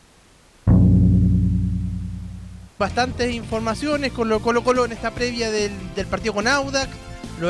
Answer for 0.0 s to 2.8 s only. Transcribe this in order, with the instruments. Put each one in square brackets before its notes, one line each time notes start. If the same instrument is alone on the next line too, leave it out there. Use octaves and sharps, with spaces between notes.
[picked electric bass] A#1 F#2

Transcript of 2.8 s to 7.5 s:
bastantes informaciones, con lo Colo Colo en esta previa del, del partido con Audax, lo